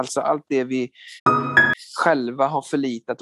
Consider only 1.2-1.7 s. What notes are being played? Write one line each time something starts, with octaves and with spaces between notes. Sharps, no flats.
C#3 B3 D#6
G#6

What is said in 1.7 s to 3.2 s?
själva har förlitat